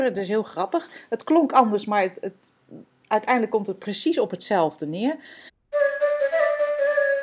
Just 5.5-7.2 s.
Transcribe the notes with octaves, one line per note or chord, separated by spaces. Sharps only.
D5
C#5
D5
C#5
E5
D5
D5
C#5
D5
C#5